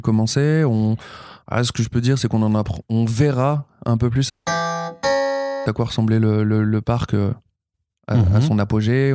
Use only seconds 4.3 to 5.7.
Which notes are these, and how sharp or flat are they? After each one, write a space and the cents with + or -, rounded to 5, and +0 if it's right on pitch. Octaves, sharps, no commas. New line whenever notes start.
E3 +25 G4 +0
C#4 -15 A#4 -35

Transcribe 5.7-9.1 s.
à quoi ressemblait le, le, le parc euh, à, Mhm. à son apogée.